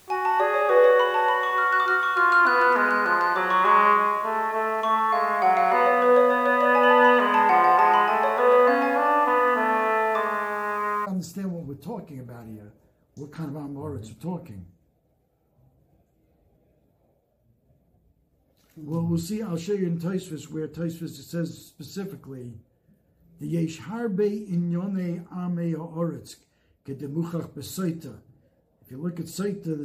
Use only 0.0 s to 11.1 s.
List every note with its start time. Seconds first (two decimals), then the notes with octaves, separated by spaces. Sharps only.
0.10 F#4 G#5
0.25 A5
0.40 G#4 D5
0.54 C#5
0.69 F#4 B4
0.84 C#5
1.00 B5
1.14 A5
1.28 B5
1.43 C#6
1.58 F6
1.73 F#6
1.80 D6
1.87 F#4 F6
2.03 C#6
2.17 F4 F6
2.32 F6
2.47 B3 F#6
2.61 F#6
2.72 F#6
2.76 G#3 F6
2.91 F#6
3.06 F3 F#6
3.21 F#6
3.35 F#3 D6
3.50 C#6
3.65 G#3 C#6
4.24 A3
4.53 A3
4.83 A3 C#6
5.12 G#3 F5
5.42 F#3 F#5
5.57 F5
5.72 B3 F5
5.86 C#5
6.02 B4
6.16 C#5
6.30 C#5
6.46 C#5
6.61 D5
6.75 G#5
6.83 B5
6.90 A5
7.05 B5
7.20 G#3 B5
7.34 A5
7.49 F3 F#5
7.64 F#5
7.79 G#3 A5
7.94 B5
8.08 A3 G#5
8.23 C#5
8.38 B3 B4
8.52 C#5
8.67 C#4 F5
8.82 G#5
8.96 D4
9.27 B3
9.56 A3
10.15 G#3 D6